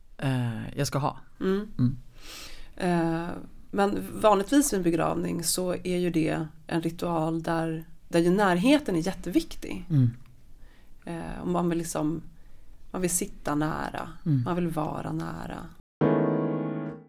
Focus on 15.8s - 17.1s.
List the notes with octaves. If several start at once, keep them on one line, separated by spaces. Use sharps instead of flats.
D#3 E3 G#3 A3 B3 C#4